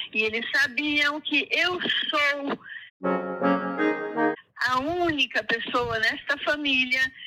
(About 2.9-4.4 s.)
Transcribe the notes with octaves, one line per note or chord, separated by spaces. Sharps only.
F2 C#3 F#3 C#4 F#4
F2 C#3 F#3 A#3 C#4
D#3 G#3 D#4 G#4
D#3 A#3 D#4 G#4